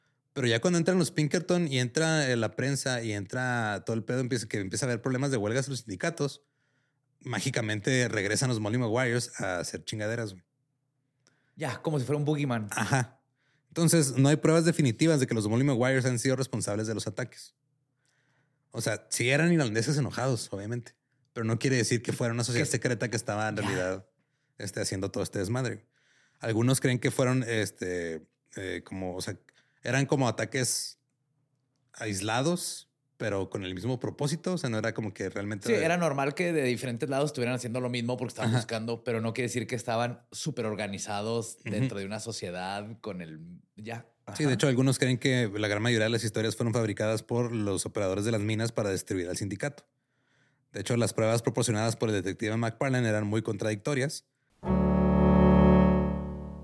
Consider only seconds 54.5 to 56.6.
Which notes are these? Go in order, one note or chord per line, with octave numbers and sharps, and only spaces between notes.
D2 F#3